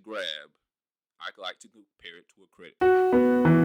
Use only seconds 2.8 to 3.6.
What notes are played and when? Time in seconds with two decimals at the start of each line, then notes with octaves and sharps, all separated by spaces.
2.81 F#4
3.13 B3
3.45 E3